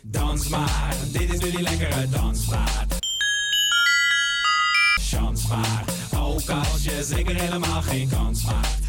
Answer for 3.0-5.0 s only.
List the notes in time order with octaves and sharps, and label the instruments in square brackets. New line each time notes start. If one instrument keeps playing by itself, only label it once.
[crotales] G7
G#6
F#7
F6
B6
G#6
D#6
D7